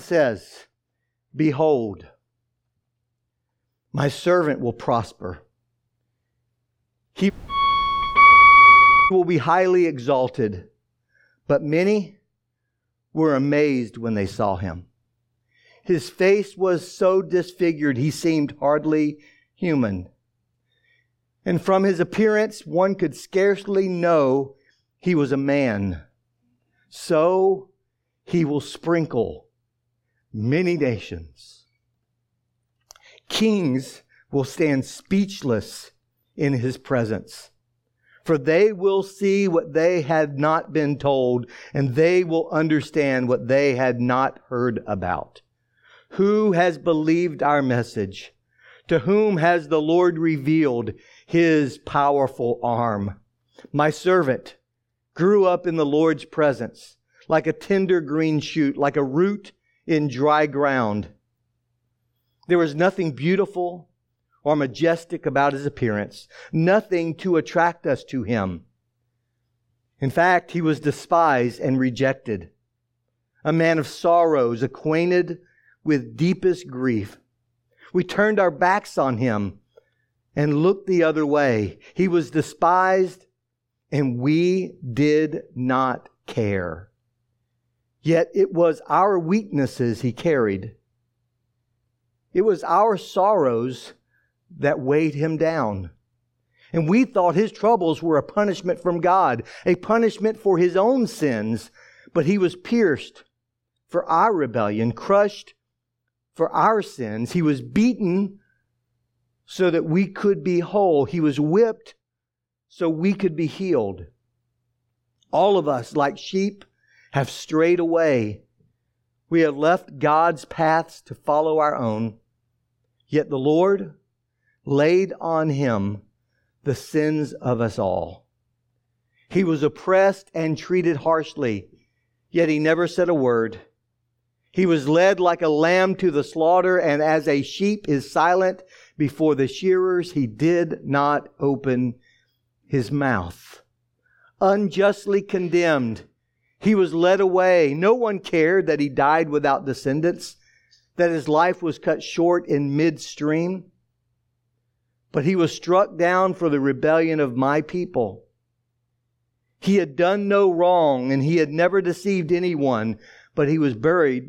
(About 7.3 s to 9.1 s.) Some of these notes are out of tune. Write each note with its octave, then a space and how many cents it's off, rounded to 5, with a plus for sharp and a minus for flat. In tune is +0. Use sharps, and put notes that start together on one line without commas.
C#6 +5
C#6 +35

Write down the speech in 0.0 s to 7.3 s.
says, Behold, my servant will prosper. He